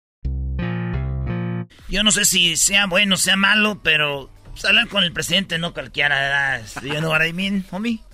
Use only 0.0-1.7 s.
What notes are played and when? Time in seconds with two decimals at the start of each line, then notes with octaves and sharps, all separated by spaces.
0.25 C2
0.59 A#2 F3
0.93 C2
1.26 A#2 F3